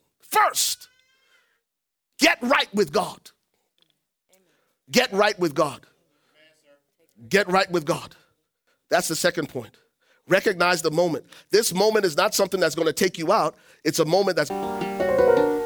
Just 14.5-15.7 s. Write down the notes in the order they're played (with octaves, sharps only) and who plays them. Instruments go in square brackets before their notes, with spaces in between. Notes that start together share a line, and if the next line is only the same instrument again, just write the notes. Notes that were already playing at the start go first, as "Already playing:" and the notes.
Already playing: [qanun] G3 D4 F#4
A#3
G3
[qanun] F#4 [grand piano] C#5
[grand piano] C5
[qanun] F#4 [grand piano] B4
[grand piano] A#4
[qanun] D4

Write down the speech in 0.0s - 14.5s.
first. Get right with God. Get right with God. Get right with God. That's the second point. Recognize the moment. This moment is not something that's going to take you out, it's a moment that's